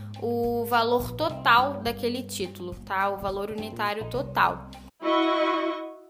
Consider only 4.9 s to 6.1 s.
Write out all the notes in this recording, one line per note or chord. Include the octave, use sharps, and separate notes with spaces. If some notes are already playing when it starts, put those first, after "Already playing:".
E4 F#4 D#5 C#6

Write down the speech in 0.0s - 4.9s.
o valor total daquele título, tá? O valor unitário total.